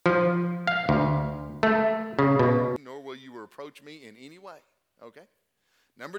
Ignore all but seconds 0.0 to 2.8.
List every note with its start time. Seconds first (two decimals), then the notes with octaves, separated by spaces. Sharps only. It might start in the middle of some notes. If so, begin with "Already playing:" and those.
0.06 F3
0.67 F5
0.89 D2
1.63 A3
2.19 C#3
2.39 B2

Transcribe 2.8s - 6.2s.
nor will you approach me in any way. Okay? Number